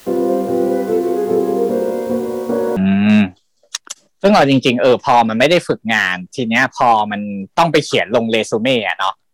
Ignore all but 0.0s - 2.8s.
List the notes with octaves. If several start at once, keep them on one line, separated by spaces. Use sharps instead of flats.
G3 C4 F4 B4
C5
G3 C4 F4 B4
B4
G3 C4 F4 A4
F#4
G#4
G3 C4 F4 A4
G#4
A#4
A#3 D4 F#4 B4 C5
A#3 D4 F#4 B4
A#3 D4 F#4 B4 C#5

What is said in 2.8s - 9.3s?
มซึ่งเอาจริง ๆ เออพอมันไม่ได้ฝึกงาน ทีเนี้ย พอมันต้องไปเขียนลงเรซูเม่อะเนาะ